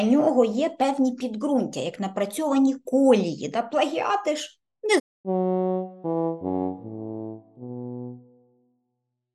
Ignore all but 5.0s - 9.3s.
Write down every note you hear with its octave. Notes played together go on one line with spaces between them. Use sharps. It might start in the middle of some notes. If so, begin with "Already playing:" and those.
F#3
E3
F#2
A2
B2